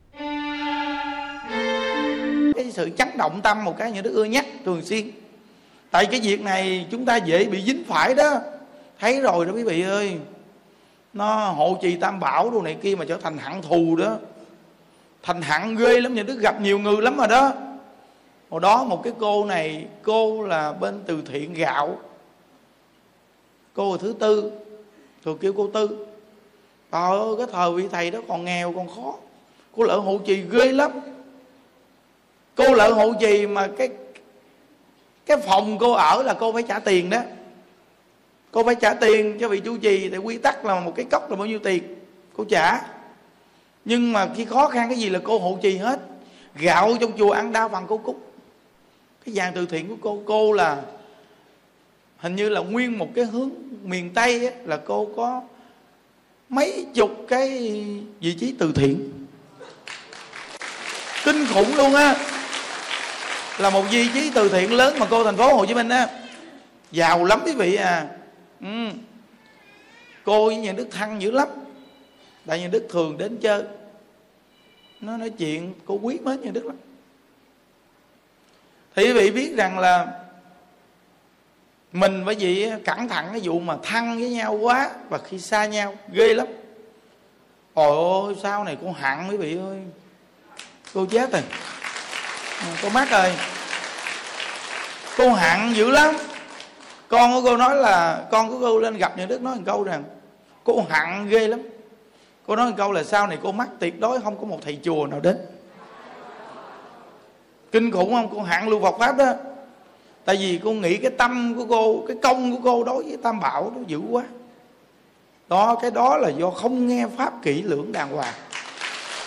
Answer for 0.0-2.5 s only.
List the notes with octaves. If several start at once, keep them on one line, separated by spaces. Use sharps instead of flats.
D4
G#5 F6
A#3 A4 C5
D4 A#6